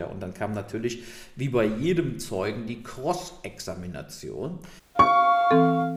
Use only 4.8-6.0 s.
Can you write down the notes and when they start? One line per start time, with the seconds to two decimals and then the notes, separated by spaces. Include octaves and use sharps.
4.99 F5 C#6
5.51 E3 C4 A4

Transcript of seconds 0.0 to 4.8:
Ja, und dann kam natürlich, wie bei jedem Zeugen, die Cross-Examination.